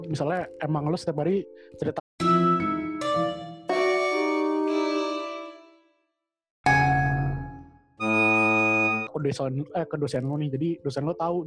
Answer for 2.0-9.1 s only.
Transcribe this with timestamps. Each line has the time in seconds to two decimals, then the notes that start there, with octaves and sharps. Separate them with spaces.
2.20 E3 F3 C4 E4 E5
2.60 G#3 D#4 C#7
3.01 D5
3.14 E3 F5
3.69 F#4 D5 E5 C#6
4.12 D#4 G4
4.68 E4 D5
6.66 E1 C#3 F#5 G#5
8.00 A2 D#6